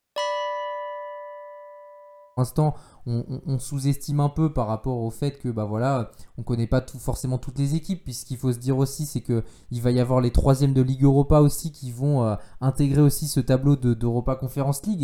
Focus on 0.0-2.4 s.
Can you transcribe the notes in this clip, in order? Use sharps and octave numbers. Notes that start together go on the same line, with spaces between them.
D5 B5 B6